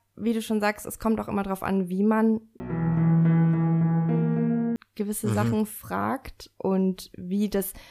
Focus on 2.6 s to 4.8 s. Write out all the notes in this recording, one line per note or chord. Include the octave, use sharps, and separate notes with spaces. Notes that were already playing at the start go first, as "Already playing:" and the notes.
Already playing: B1
E3
E3
E3
E3
E3
A#3
A#3